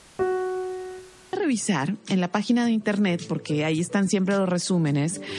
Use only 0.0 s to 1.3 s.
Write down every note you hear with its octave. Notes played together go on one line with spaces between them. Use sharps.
F#4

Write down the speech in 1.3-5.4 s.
a revisar en la página de internet, porque ahí están siempre los resúmenes,